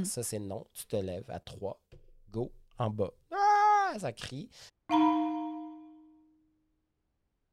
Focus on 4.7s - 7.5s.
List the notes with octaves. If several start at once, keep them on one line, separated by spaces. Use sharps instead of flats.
D#4 F5 A#5 B5